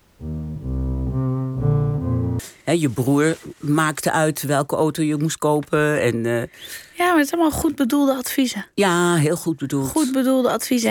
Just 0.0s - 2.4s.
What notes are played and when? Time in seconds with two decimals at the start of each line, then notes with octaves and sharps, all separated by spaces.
0.21 D#2
0.60 C2
1.11 C3
1.54 A#1 D3
1.99 F2 A#2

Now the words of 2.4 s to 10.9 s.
Je broer maakte uit welke auto je moest kopen. En eh, ja, maar het zijn allemaal goed bedoelde adviezen. ja, heel goed bedoeld. Goed bedoelde adviezen.